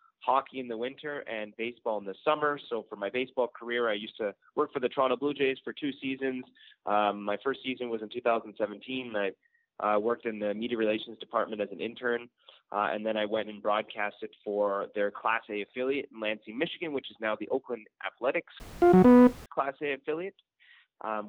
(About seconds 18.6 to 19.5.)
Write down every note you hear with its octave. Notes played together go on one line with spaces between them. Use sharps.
F4
F#3
B3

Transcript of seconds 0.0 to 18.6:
hockey in the winter and baseball in the summer. So for my baseball career, I used to work for the Toronto Blue Jays for two seasons. Um, my first season was in 2017. I uh, worked in the media relations department as an intern, uh, and then I went and broadcasted for their Class A affiliate in Lansing, Michigan, which is now the Oakland Athletics